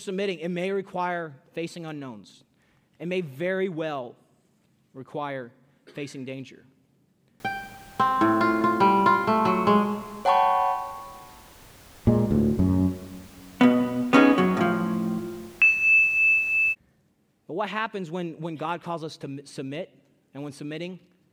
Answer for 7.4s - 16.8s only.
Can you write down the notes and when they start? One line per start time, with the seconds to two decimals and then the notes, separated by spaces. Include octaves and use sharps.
7.45 G5
7.99 C4
8.21 A2
8.41 F4
8.64 F4
8.80 G3
9.06 F4
9.27 A3
9.45 F#3
9.67 G#3
10.25 C#5 F#5 G5 A5 B5 C#6
12.07 A#2 G#3
12.31 D2 A2
12.59 F#2
13.61 B2 B3
14.13 B3 C#4 D#4 G#4
14.38 F#2 F#3
14.57 A2 F3
15.62 E7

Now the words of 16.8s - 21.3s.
But what happens when, when God calls us to submit and when submitting?